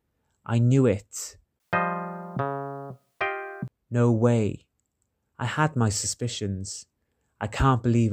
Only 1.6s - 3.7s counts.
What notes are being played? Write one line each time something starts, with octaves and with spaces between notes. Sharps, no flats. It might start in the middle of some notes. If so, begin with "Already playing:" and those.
F3 G3 C5 D#5
C#3
F4 G4 D#5 F5 G5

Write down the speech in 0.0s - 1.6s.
I knew it.